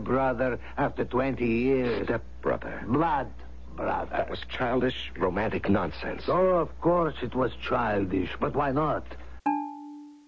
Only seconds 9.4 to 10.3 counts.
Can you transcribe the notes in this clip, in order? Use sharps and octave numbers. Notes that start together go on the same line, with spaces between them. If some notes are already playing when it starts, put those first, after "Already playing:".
D4 A5